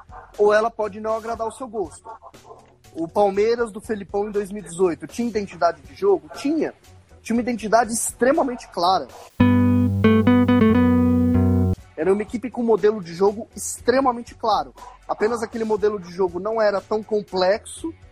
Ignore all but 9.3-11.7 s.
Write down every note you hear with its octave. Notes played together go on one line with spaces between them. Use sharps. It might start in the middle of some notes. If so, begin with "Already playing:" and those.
G2 B3
G2 A3
B3
B3
A3
F#2
B3
F#2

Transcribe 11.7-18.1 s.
Era uma equipe com um modelo de jogo extremamente claro. Apenas aquele modelo de jogo não era tão complexo